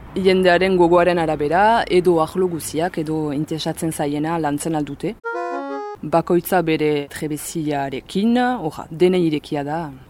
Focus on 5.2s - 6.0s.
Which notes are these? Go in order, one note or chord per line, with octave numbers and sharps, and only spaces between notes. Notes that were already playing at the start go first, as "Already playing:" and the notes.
A#4
F4 B4
C#4
G#4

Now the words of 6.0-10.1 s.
Bakoitza bere trebeziarekin, orra, dene irekia da.